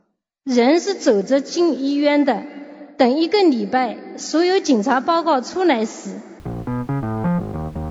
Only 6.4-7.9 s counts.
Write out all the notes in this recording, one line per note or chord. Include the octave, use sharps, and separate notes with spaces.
A#1
B2
C#3
A2
F3
G#1
D#2
D#2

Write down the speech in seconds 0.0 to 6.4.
人是走着进医院的。等一个礼拜，所有检查报告出来时，